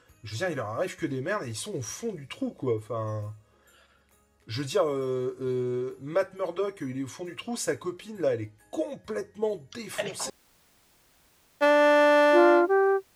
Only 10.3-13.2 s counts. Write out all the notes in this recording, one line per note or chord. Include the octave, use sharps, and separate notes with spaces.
D4
F4
G4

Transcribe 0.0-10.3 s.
je veux dire, il leur arrive que des merdes et ils sont au fond du trou, quoi. Enfin, je veux dire, Matt Murdock, il est au fond du trou, sa copine là, elle est complètement elle est défoncée.